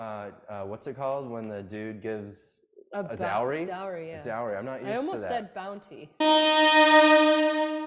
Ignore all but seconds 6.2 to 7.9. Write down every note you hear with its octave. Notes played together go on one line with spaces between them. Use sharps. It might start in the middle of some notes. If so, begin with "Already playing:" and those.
Already playing: D#4